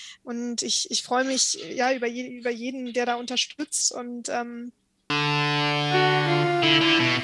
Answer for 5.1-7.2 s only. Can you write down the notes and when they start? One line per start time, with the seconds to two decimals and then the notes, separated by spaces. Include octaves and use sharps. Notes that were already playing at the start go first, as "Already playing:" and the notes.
Already playing: D3
5.92 F#4
6.28 F4
6.63 D3 E4
6.81 D3
6.99 B2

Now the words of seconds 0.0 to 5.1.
Und ich, ich freue mich ja über, je, über jeden, der da unterstützt und ähm,